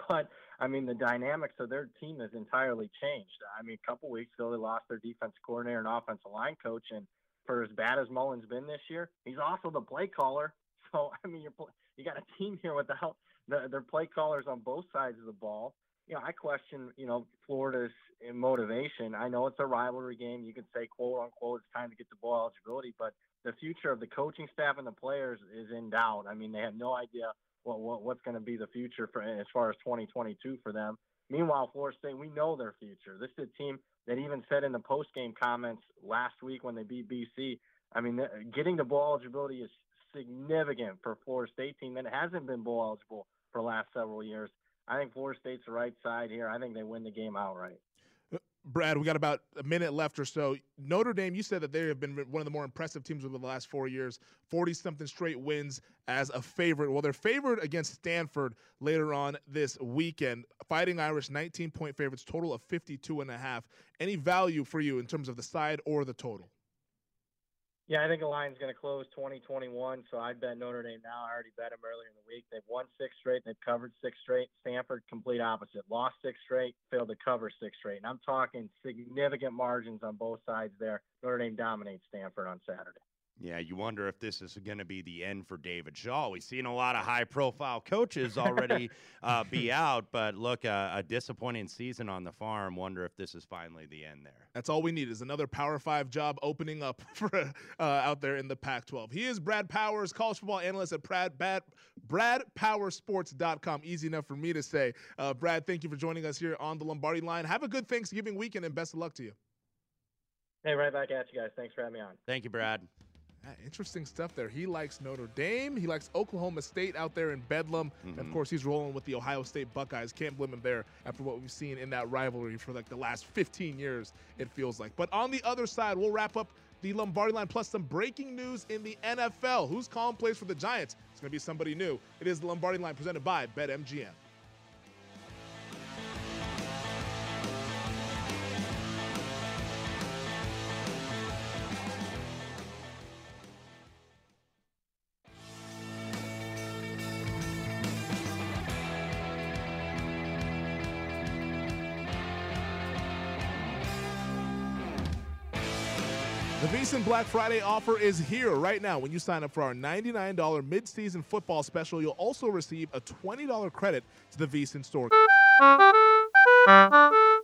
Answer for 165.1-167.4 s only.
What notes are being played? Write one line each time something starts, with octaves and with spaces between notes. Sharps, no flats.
A4
G5
C#4
G4
A4
G5
B4
G3
D4
A4